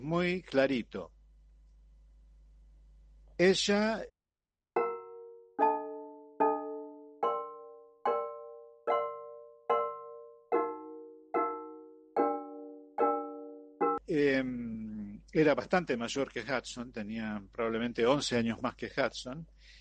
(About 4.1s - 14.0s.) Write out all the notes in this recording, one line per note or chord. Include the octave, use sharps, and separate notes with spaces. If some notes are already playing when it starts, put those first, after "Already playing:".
F#4 A#4 F#5 A#5
D4 A4 D#5 A5
D4 A4 D#5 A5
A#4 D5 G5 C6
A#4 D5 G5 C6
A#4 D5 F#5 C6
A#4 D5 F#5 C6
D#4 F#4 A#4 F#5
D#4 F#4 A#4 F#5
D4 F#4 A#4 D5 G5
D4 F#4 A#4 D5 G5
D4 F#4 A#4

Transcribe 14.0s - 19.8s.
eh, era bastante mayor que Hudson, tenía probablemente 11 años más que Hudson,